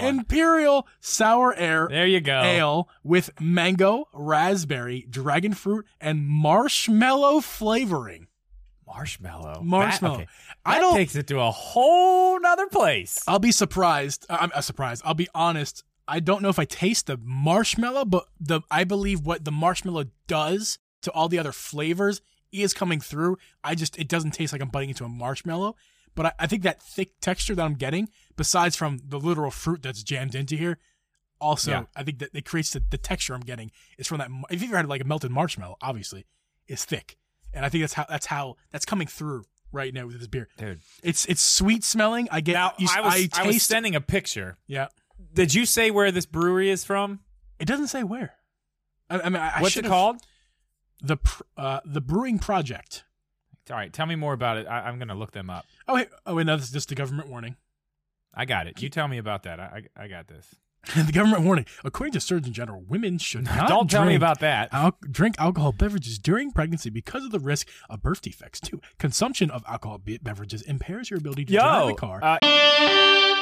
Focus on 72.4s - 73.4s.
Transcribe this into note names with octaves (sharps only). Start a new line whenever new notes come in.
D4
G4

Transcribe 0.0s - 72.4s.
Imperial Sour Ale there you go. ale with mango, raspberry, dragon fruit, and marshmallow flavoring. Marshmallow. Marshmallow. That, okay. I don't. takes it to a whole nother place. I'll be surprised. uh, I'm uh, surprised. I'll be honest. I don't know if I taste the marshmallow, but the I believe what the marshmallow does to all the other flavors is coming through. I just it doesn't taste like I'm biting into a marshmallow. But I, I think that thick texture that I'm getting, besides from the literal fruit that's jammed into here, also Yeah. I think that it creates the, the texture I'm getting is from that. If you've ever had like a melted marshmallow, obviously, it's thick, and I think that's how that's how that's coming through right now with this beer. Dude. It's it's sweet smelling. I get. Now, you, I was, I I, was sending a picture. yeah. Did you say where this brewery is from? It doesn't say where. I, I mean, I, What's it called? The uh, the Brewing Projekt. All right, tell me more about it. I, I'm going to look them up. Oh wait, oh wait, no, this is just a government warning. I got it. You tell me about that. I, I, I got this. the government warning. According to Surgeon General, women should not Don't tell me drink about that. al- drink alcohol beverages during pregnancy because of the risk of birth defects. Too, consumption of alcohol be- beverages impairs your ability to drive Yo, a car uh,